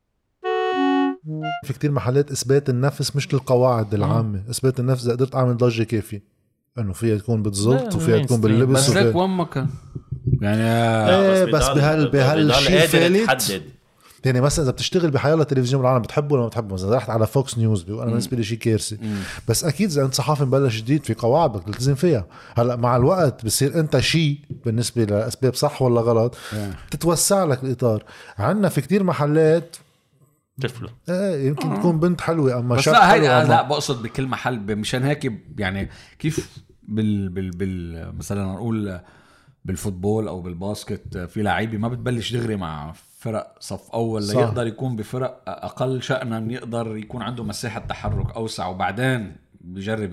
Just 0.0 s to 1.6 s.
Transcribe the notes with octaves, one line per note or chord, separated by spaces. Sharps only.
F#4 A4
C#4
D#3
F5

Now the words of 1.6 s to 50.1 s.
في كتير محلات إثبات النفس مش للقواعد العامة. إثبات النفس إذا قدرت أعمل ضجة كافية. انه فيها تكون بتزبط لا، وفيها تكون. باللبس بس وفيها هيك وين ما كان. يعني إيه، بضل- بس بهال- بضل- بهالشي بضل قادر فالت. يعني مثلا إذا بتشتغل بحيالله تلفزيون بالعالم بتحبه ولا ما بتحبه؟ مثلا رحت على Fox News وأنا بالنسبة لي شيء كارثه بس أكيد إذا أنت صحافي مبلش جديد في قواعد بدك تلتزم فيها. هلأ مع الوقت بصير أنت شيء بالنسبة لأسباب صح ولا غلط تتوسع لك الإطار. عندنا في كتير محلات طفلة. إيه يمكن تكون بنت حلوة أما بس لا حلو هي أما- لا بقصد بكل محل مشان هيك يعني كيف بال بال بال مثلا نقول بالفوتبول أو بالباسكت في لعيبة ما بتبلش دغري مع فرق صف أول صح. ليقدر يكون بفرق أقل شأنا يقدر يكون عنده مساحة تحرك أوسع. وبعدين بيجرب